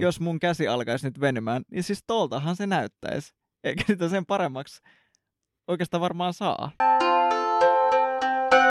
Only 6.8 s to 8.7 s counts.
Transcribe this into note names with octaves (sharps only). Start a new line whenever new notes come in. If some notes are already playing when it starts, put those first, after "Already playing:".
Already playing: C4 A5
F4
A4
C4
C4
C4
C4 F#5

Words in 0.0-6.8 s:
jos mun käsi alkaisi nyt venymään, niin siis toltahan se näyttäisi. Eikä sitä sen paremmaksi oikeastaan varmaan saa.